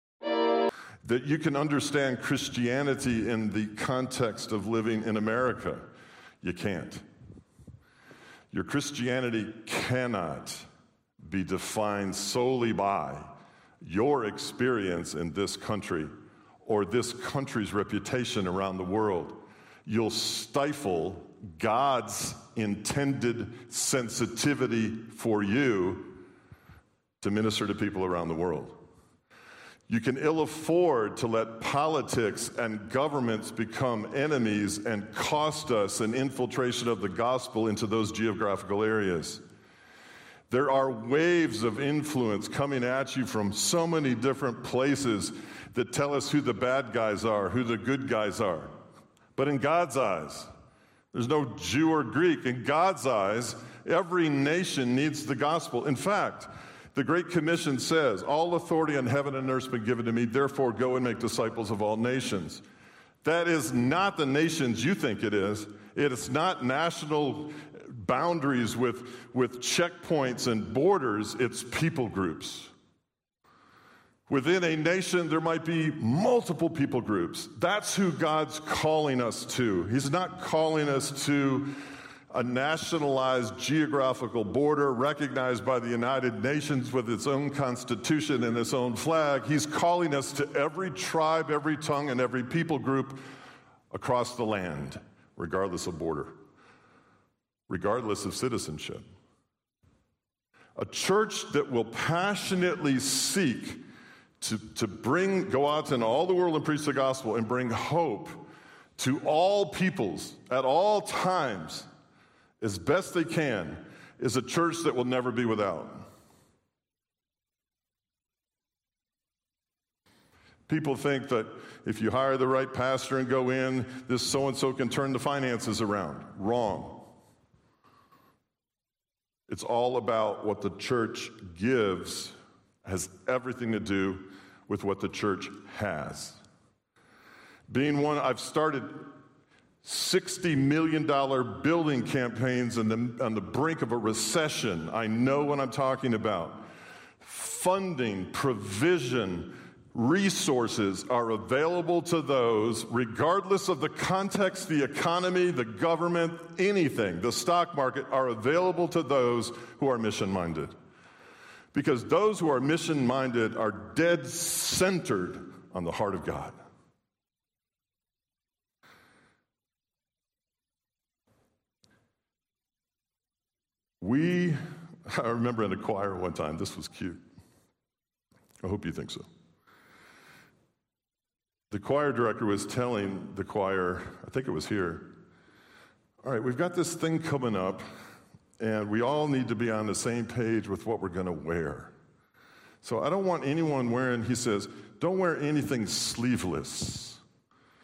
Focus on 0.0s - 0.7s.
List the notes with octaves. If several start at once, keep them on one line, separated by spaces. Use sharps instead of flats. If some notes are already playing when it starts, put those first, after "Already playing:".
A#3 E4 G4 D5